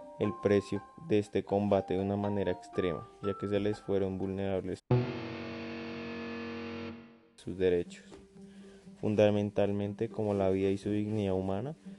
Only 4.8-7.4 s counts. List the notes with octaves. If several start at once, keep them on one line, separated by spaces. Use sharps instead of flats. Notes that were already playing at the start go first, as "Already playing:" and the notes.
B2 A#3 E4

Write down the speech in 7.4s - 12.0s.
sus derechos. Fundamentalmente como la vida y su dignidad humana,